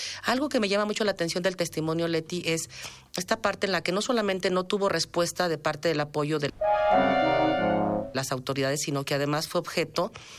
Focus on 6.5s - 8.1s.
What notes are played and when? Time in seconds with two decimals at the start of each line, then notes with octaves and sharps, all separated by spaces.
6.61 D5 D#5 F5 G#5
6.91 F#2 C#3 G3 C4 C#5 E5 F#5
7.22 C3 D#3 D#4
7.58 G#2 F3